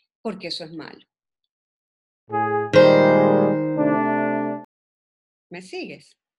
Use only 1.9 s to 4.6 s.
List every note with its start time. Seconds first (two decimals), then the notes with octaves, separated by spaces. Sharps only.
2.31 A2 G#4
2.73 A#2 D#3 G3 G#3 C5
3.76 C3 A3 D4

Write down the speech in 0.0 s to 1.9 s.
porque eso es malo.